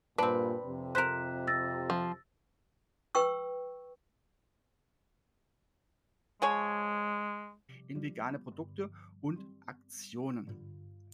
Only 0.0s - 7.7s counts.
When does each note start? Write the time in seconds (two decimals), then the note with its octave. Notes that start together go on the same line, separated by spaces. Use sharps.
0.18 G2 A#2 C4 D4 B4 B5
0.65 F2 C3
0.95 A#4 C5 F#6 B6 E7
1.47 E6 A6 A#6
1.90 F3
3.15 B4 G5 C#6 E6
6.42 F3 G#3 G#4 C#5